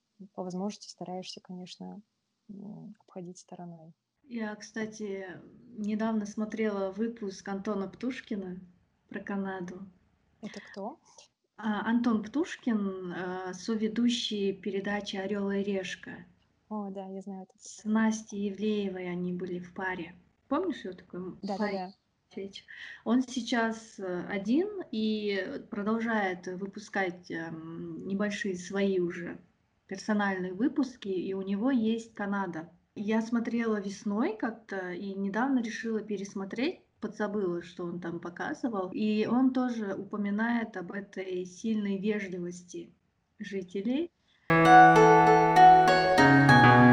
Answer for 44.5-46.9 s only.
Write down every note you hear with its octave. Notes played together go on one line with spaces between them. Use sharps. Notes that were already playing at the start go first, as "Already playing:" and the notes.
Already playing: E3 C#5
F#5
A4
A4
F#4
C#5
C#3 D#4
B2 G#5
B2